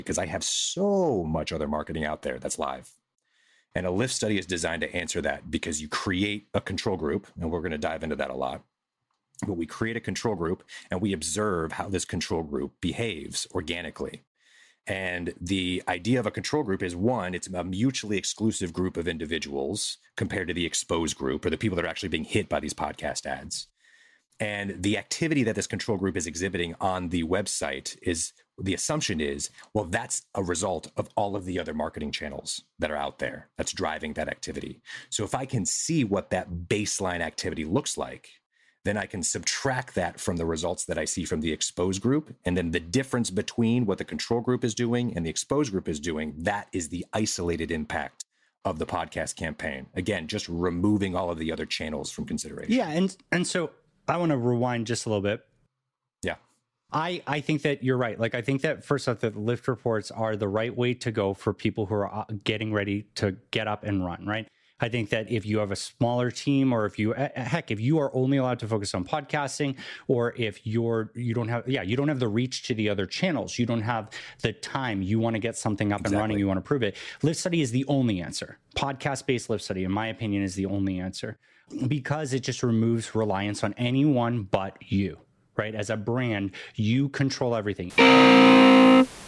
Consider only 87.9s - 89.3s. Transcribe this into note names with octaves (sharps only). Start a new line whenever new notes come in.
C4 A#4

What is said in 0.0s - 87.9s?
Because I have so much other marketing out there that's live. And a lift study is designed to answer that because you create a control group, and we're going to dive into that a lot. But we create a control group and we observe how this control group behaves organically. And the idea of a control group is one, it's a mutually exclusive group of individuals compared to the exposed group or the people that are actually being hit by these podcast ads. And the activity that this control group is exhibiting on the website is the assumption is, well, that's a result of all of the other marketing channels that are out there that's driving that activity. So if I can see what that baseline activity looks like, then I can subtract that from the results that I see from the exposed group. And then the difference between what the control group is doing and the exposed group is doing, that is the isolated impact of the podcast campaign. Again, just removing all of the other channels from consideration. Yeah. And, and so I want to rewind just a little bit. Yeah. I, I think that you're right. Like, I think that first off, that lift reports are the right way to go for people who are uh, getting ready to get up and run, right? I think that if you have a smaller team or if you heck if you are only allowed to focus on podcasting or if you're you don't have yeah, you don't have the reach to the other channels, you don't have the time, you want to get something up exactly. and running, you want to prove it. Lift study is the only answer. Podcast based lift study in my opinion is the only answer because it just removes reliance on anyone but you right? As a brand, you control everything.